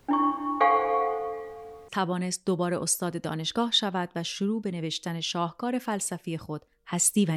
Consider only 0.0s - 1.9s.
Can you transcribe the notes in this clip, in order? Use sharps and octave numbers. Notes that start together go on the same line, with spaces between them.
D4 E4 C#6
A4 C5 F5 F#5 G#5 C#6